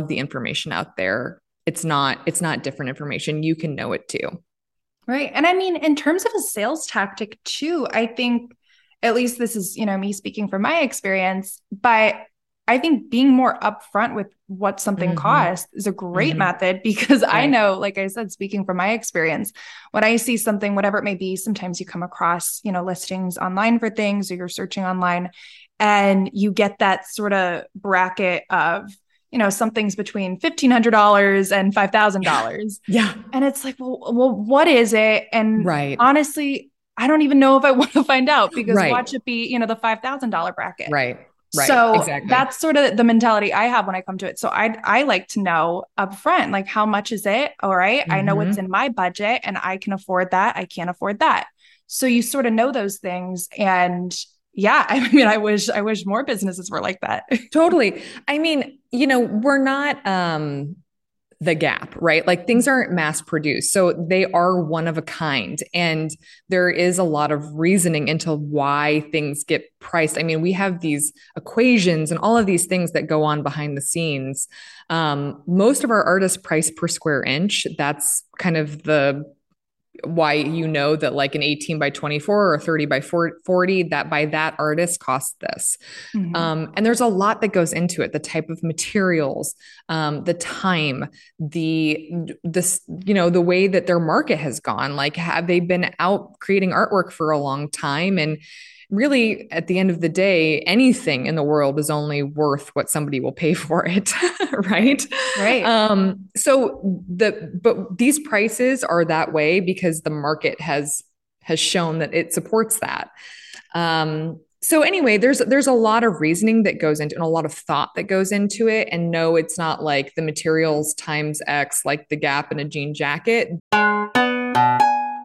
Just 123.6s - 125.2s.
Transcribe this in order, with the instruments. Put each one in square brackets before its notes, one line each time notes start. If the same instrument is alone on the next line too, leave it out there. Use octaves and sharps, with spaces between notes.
[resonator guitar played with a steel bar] G#3
B3
B2
G#5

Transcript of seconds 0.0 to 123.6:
of the information out there it's not it's not different information you can know it too right and i mean in terms of a sales tactic too i think at least this is you know me speaking from my experience but i think being more upfront with what something mm-hmm. costs is a great mm-hmm. method because right. i know like i said speaking from my experience when i see something whatever it may be sometimes you come across you know listings online for things or you're searching online and you get that sort of bracket of you know, something's between $1,500 and $5,000. Yeah. And it's like, well, well, what is it? And right. honestly, I don't even know if I want to find out because right. watch it be, you know, the $5,000 bracket. Right. Right. So exactly. that's sort of the mentality I have when I come to it. So I I like to know upfront, like how much is it? All right? mm-hmm. I know what's mm-hmm. in my budget and I can afford that. I can't afford that. So you sort of know those things and yeah i mean i wish i wish more businesses were like that. Totally. I mean you know we're not um the gap right? Like things aren't mass produced so they are one of a kind and there is a lot of reasoning into why things get priced. I mean we have these equations and all of these things that go on behind the scenes. Um, most of our artists price per square inch. That's kind of the why you know that like an 18 by 24 or 30 by 40 that by that artist costs this. Mm-hmm. um, and there's a lot that goes into it the type of materials um, the time the this you know the way that their market has gone. Like have they been out creating artwork for a long time? And really at the end of the day anything in the world is only worth what somebody will pay for it right? Right. Um so the but these prices are that way because the market has has shown that it supports that. Um so anyway there's there's a lot of reasoning that goes into and a lot of thought that goes into it. And no it's not like the materials times x like the gap in a jean jacket